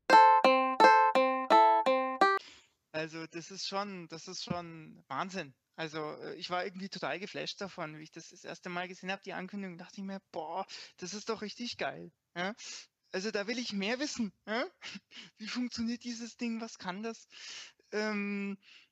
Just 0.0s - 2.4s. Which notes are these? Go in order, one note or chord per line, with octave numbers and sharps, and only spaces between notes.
A4 C5
C4
A4 C5
C4
E4 A4
C4
G4